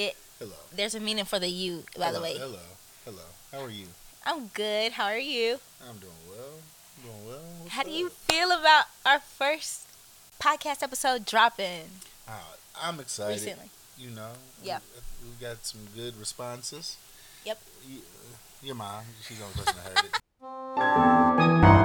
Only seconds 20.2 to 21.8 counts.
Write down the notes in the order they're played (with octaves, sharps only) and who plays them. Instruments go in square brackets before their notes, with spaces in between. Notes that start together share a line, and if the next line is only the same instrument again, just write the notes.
[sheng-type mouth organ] C4
[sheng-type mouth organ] C4 D4 G4 [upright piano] A5 G#6
[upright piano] E2 [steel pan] A4
[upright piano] E3 [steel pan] G#5 D#6
[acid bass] G2 [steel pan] D#4 E4 F#5 [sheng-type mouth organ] C5 C#5 C6 [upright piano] A#5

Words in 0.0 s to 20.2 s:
It- Hello. There's a meaning for the U, by the way. Hello. Hello. How are you? I'm good. How are you? I'm doing well. I'm doing well. What's How do you up? feel about our first podcast episode dropping Ah, I'm excited. recently? You know. Yeah. We, we got some good responses. Yep. You, your mom, she's the only person that heard it.